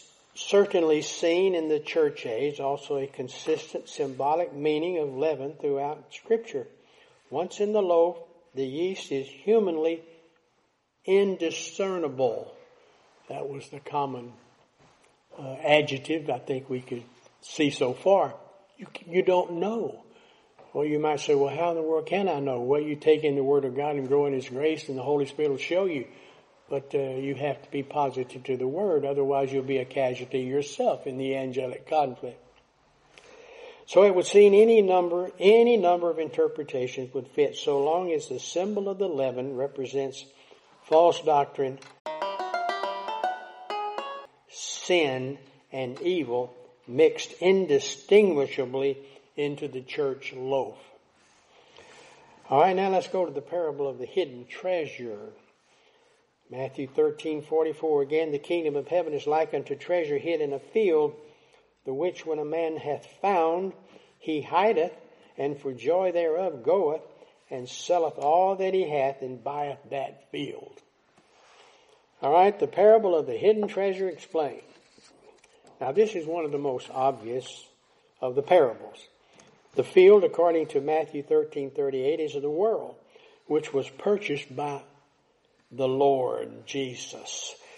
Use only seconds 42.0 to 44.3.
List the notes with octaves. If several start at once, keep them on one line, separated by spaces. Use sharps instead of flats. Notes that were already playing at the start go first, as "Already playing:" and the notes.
D#3
G3
F#4
F5
G4
G3
A4
F#5
G#4
C#5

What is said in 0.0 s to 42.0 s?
certainly seen in the church age, also a consistent symbolic meaning of leaven throughout scripture. Once in the loaf, the yeast is humanly indiscernible. That was the common uh, adjective I think we could see so far. You, you don't know. Well, you might say, well, how in the world can I know? Well, you take in the Word of God and grow in His grace and the Holy Spirit will show you. But uh, you have to be positive to the word, otherwise you'll be a casualty yourself in the angelic conflict. So it would seem any number, any number of interpretations would fit so long as the symbol of the leaven represents false doctrine,